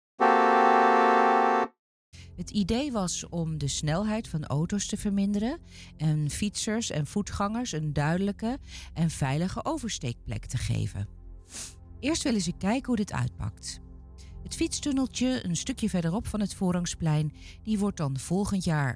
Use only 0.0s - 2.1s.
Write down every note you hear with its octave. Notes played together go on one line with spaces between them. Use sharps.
A#3 C4 F#4 G4 A4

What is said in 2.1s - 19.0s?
Het idee was om de snelheid van auto's te verminderen en fietsers en voetgangers een duidelijke en veilige oversteekplek te geven. Eerst willen ze kijken hoe dit uitpakt. Het fietstunneltje een stukje verderop van het voorrangsplein, die wordt dan volgend jaar